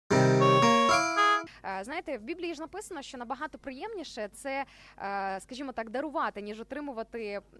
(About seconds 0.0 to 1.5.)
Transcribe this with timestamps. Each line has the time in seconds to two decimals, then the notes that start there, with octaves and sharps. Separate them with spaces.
0.11 C3 D#3 G3
0.41 C#5
0.63 A#3
0.89 E4 F5 D6
1.17 G#4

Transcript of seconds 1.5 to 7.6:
е, знаєте, в Біблії ж написано, що набагато приємніше це, е, скажімо так, дарувати, ніж отримувати,